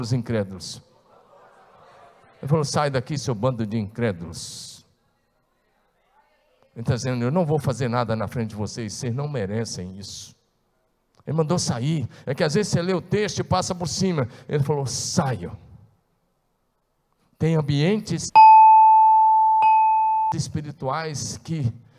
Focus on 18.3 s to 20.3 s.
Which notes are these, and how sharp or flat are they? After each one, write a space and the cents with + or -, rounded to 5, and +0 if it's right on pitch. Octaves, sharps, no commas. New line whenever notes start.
A5 -5
A5 -5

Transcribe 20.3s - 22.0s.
espirituais que